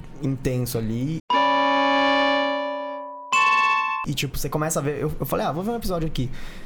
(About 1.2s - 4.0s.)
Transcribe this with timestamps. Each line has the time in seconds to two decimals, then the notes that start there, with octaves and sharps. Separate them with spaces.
1.30 C#4 D5 B5
3.33 A5 C6 C#6 E7